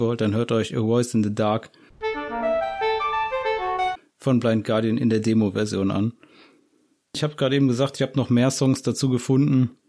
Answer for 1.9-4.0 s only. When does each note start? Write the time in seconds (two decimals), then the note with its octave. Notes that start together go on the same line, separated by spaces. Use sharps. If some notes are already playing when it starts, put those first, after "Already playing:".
2.02 A4
2.15 D4
2.30 A#3
2.42 E5
2.61 G5
2.81 A4
3.00 D6
3.13 A5
3.32 C5
3.45 A4
3.59 F#4
3.79 F#5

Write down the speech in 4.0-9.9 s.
von Blind Guardian in der Demo-Version an. Ich habe gerade eben gesagt, ich habe noch mehr Songs dazu gefunden,